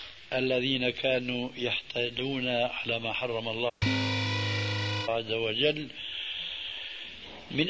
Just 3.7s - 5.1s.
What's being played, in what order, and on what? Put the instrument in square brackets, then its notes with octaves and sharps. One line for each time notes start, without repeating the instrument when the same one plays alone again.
[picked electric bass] G#2 C4 [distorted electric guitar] A#4 B4